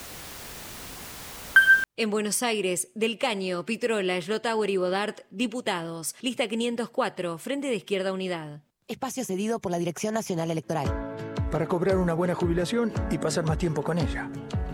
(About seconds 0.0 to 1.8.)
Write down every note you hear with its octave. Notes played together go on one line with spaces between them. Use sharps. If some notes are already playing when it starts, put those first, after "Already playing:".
G6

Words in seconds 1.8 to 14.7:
En Buenos Aires, Del Caño, Pitrola, Schlotauer y Bodart, diputados. Lista 504, Frente de Izquierda Unidad. Espacio cedido por la Dirección Nacional Electoral. Para cobrar una buena jubilación y pasar más tiempo con ella.